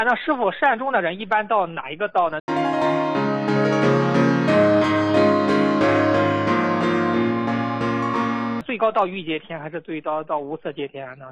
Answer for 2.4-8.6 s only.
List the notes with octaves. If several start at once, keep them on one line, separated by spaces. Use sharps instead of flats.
D#3 C#4 F4 A#5
F5
G#5
D#5
D#3 C#4 F4 A#5
C#3 G#3 D#4
C#3 G#3 D#4 G#5
C#5
A#4
C#5
C#3 F3 A#3 C#4
C#3 F3 A#3 C#4
G#2 G#3 D#4 D#5
G#2 G#3 D#4
D#3 G#3 C#4 F4 D#5
D#3 G#3 C#4 F4
G#2 D#3 C#4 F4 C#5
D#5
C#5
G#2 D#3 C#4 F4
G#2 F3 A#3 F4 A#4
C#5
G#2 F3 A#3 F4 F5
A#2 A#3 C#4 F4
A#2 A#3 C#4 F4 G#5
A#2 A#3 C#4 F4
C#6
A#2 A#3 C#4 F4 A#5